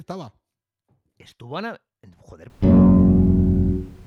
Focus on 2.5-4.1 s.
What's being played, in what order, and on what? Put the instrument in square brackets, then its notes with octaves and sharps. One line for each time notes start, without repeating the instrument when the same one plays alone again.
[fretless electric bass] E1 F#2 F#3 A#3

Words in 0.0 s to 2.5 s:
estaba. Estuvo Ana... Joder,